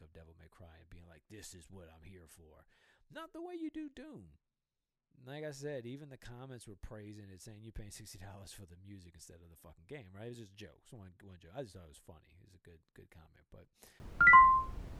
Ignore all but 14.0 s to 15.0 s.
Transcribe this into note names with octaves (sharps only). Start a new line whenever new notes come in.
F6
B6
C6